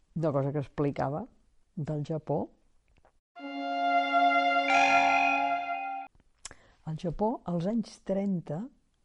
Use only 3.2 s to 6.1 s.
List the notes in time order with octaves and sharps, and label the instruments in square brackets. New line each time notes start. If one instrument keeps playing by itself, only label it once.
[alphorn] C#4 [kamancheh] F5
[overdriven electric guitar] G5 G#5